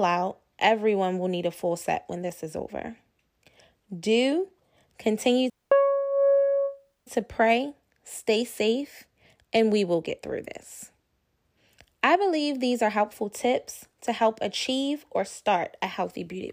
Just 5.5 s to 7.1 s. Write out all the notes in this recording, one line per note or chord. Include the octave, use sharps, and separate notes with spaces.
C#5